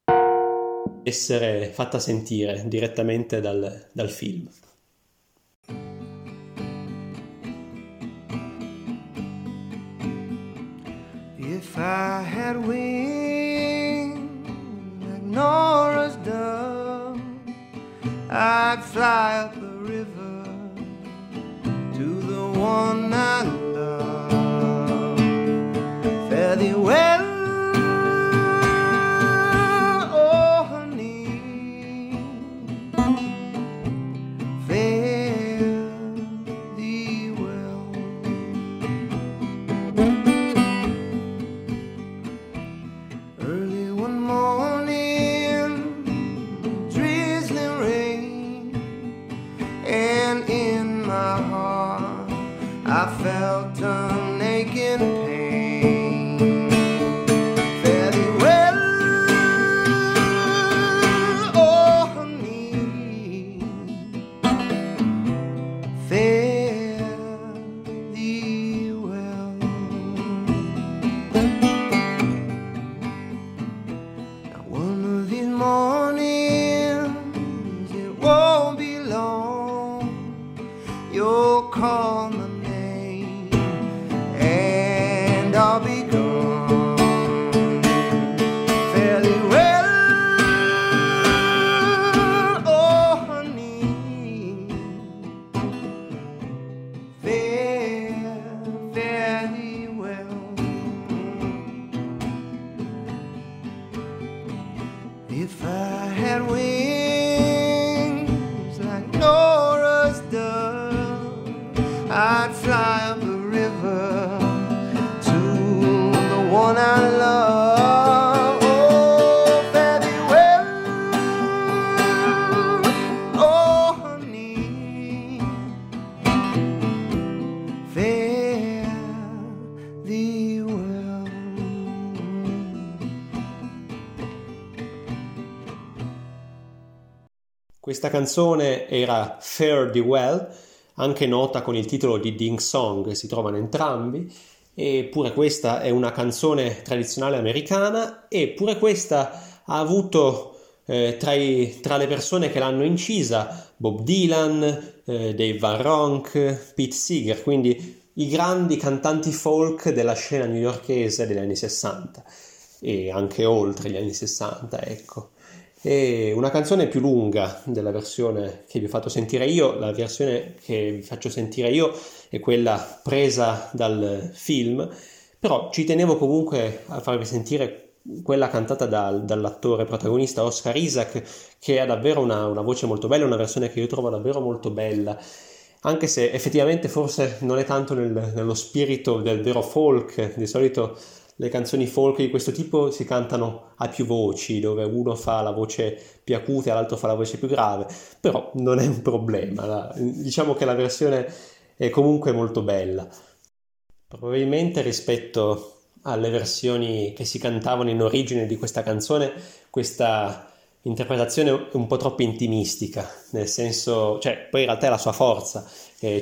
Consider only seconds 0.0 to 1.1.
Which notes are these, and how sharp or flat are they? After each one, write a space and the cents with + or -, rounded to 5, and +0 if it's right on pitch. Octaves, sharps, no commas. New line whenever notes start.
F4 +20 A#4 +0 F#5 +0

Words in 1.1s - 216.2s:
essere fatta sentire direttamente dal, dal film. If I had wings I'd fly up the river to the one I love. Canzone era Fare Thee Well, anche nota con il titolo di Ding Song, si trovano entrambi, e pure questa è una canzone tradizionale americana e pure questa ha avuto eh, tra, i- tra le persone che l'hanno incisa Bob Dylan, eh, Dave Van Ronk, Pete Seeger, quindi i grandi cantanti folk della scena newyorkese degli anni 60 e anche oltre gli anni 60, ecco. E una canzone più lunga della versione che vi ho fatto sentire io, la versione che vi faccio sentire io è quella presa dal film, però ci tenevo comunque a farvi sentire quella cantata dal- dall'attore protagonista Oscar Isaac, che ha davvero una, una voce molto bella, una versione che io trovo davvero molto bella, anche se effettivamente forse non è tanto nel- nello spirito del vero folk, di solito le canzoni folk di questo tipo si cantano a più voci, dove uno fa la voce più acuta e l'altro fa la voce più grave, però non è un problema, diciamo che la versione è comunque molto bella. Probabilmente rispetto alle versioni che si cantavano in origine di questa canzone, questa interpretazione è un po' troppo intimistica, nel senso, cioè, poi in realtà è la sua forza, è